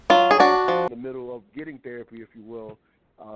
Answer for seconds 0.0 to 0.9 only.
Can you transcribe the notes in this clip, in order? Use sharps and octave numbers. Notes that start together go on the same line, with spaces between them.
F#3 F4
G#4
D4 F#4
F3